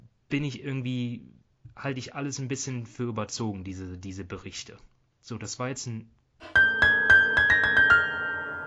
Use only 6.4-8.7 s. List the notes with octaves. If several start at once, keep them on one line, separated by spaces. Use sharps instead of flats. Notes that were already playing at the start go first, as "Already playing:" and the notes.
G6
G#6
G6
G#6
A#6
G#6
G6
F6